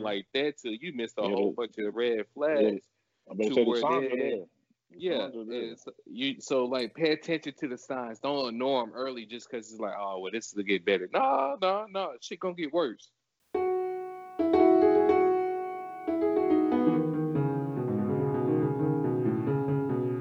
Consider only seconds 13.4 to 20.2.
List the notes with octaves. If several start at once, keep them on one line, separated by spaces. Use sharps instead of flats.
F#4
E4
F#4
E4
G#4
G#4
F#4
E4
G#4
F#4
D#4
B3
E3
D#3
D#3
C#3
B2
G#2
B2
C#3
C#3
B2
D#3
C#3
D#3
C#3
B2
A2
C#3
C#3
B2